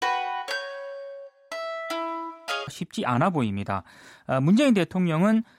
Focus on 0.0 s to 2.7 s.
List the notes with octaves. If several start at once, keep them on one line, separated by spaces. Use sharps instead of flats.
F#4 B4 G5
C#5 G6
E5
E4
G#4 C#5 D#5 F5